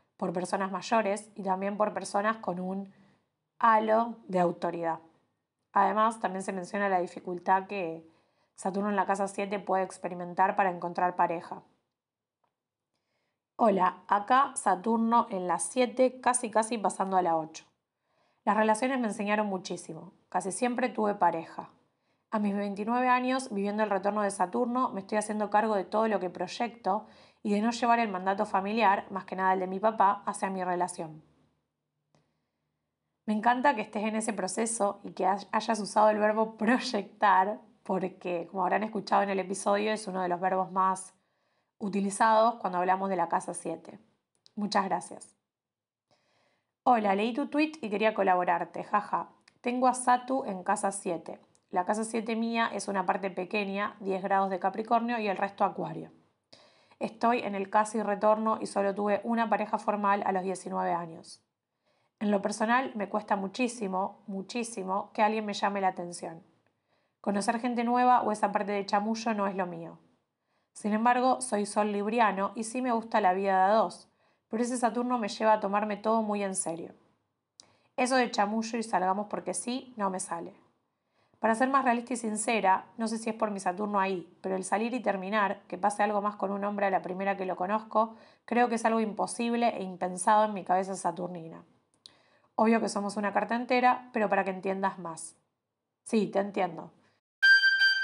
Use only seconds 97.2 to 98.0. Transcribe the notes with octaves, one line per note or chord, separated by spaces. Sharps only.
G6
G6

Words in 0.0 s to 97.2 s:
por personas mayores y también por personas con un halo de autoridad. Además, también se menciona la dificultad que Saturno en la casa 7 puede experimentar para encontrar pareja. Hola, acá Saturno en la 7, casi casi pasando a la 8. Las relaciones me enseñaron muchísimo. Casi siempre tuve pareja. A mis 29 años, viviendo el retorno de Saturno, me estoy haciendo cargo de todo lo que proyecto y de no llevar el mandato familiar, más que nada el de mi papá, hacia mi relación. Me encanta que estés en ese proceso y que hayas usado el verbo proyectar, porque como habrán escuchado en el episodio, es uno de los verbos más utilizados cuando hablamos de la casa 7. Muchas gracias. Hola, leí tu tweet y quería colaborarte, jaja. Tengo a Satu en casa 7. La casa 7 mía es una parte pequeña, 10 grados de Capricornio y el resto Acuario. Estoy en el casi retorno y solo tuve una pareja formal a los 19 años. En lo personal me cuesta muchísimo, muchísimo que alguien me llame la atención. Conocer gente nueva o esa parte de chamullo no es lo mío. Sin embargo, soy sol libriano y sí me gusta la vida de a dos, pero ese Saturno me lleva a tomarme todo muy en serio. Eso de chamullo y salgamos porque sí, no me sale. Para ser más realista y sincera, no sé si es por mi Saturno ahí, pero el salir y terminar, que pase algo más con un hombre a la primera que lo conozco, creo que es algo imposible e impensado en mi cabeza saturnina. Obvio que somos una carta entera, pero para que entiendas más. Sí, te entiendo.